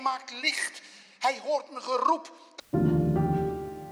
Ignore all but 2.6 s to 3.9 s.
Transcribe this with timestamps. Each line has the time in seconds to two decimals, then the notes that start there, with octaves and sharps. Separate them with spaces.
2.73 F1 D#2 D3 F4
3.16 G4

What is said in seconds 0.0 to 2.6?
maakt licht, hij hoort mijn geroep.